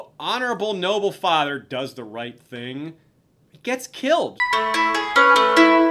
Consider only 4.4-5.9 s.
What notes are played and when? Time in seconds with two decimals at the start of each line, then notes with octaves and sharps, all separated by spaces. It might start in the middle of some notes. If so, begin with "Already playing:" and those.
Already playing: B5
4.53 A3
4.74 E4
4.95 G#4
5.16 C#4 B4
5.36 A3
5.57 E4